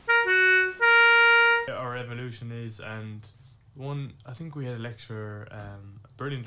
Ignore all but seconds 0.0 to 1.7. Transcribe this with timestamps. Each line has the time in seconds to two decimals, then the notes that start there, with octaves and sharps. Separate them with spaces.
0.08 A#4
0.27 F#4
0.82 A#4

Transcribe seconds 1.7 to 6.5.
our evolution is and one I think we had a lecture um, a brilliant